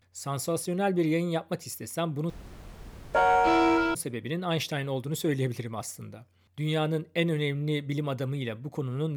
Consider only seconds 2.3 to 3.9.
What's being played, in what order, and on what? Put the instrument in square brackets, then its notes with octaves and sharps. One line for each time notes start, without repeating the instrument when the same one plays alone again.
[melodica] A#4 [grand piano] C#5 F#5
[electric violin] E4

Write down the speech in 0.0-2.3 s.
Sansasyonel bir yayın yapmak istesem bunun